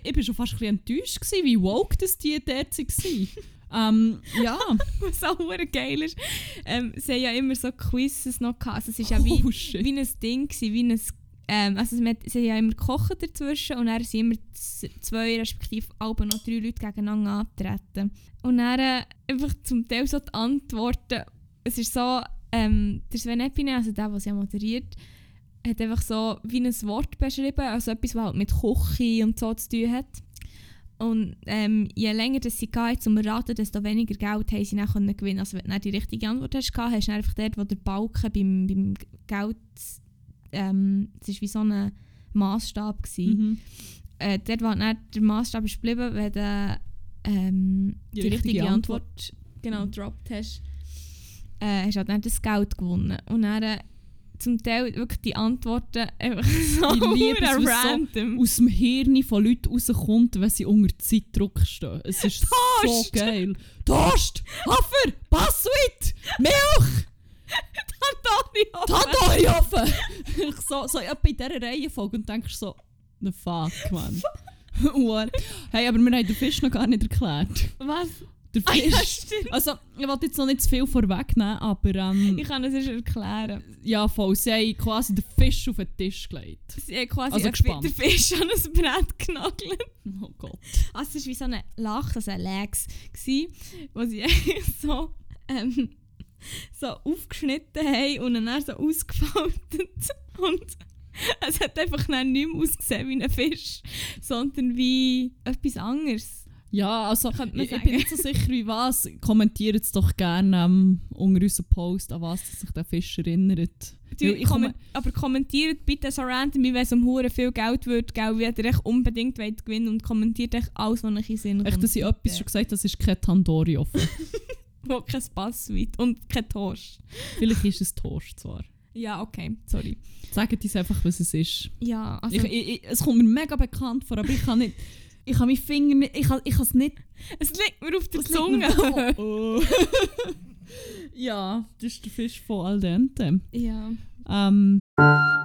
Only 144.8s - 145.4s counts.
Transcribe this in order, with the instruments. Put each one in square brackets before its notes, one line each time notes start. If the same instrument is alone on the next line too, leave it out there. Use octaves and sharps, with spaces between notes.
[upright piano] D3 [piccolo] F6